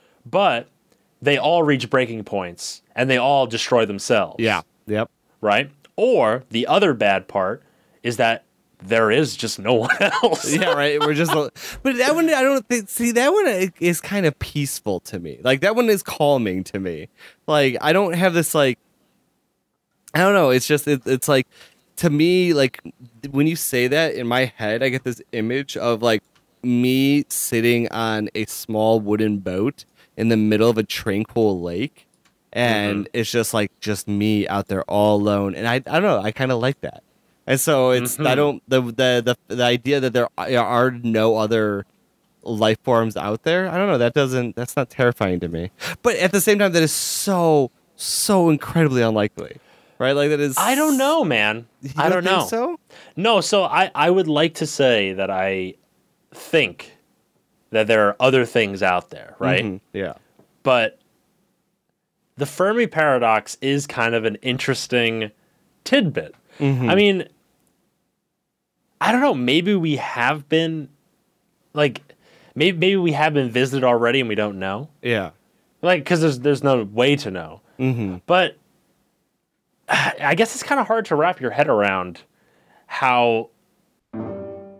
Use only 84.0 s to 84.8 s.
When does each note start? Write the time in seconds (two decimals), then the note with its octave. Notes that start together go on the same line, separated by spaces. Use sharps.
84.13 A2
84.19 F#2
84.26 G3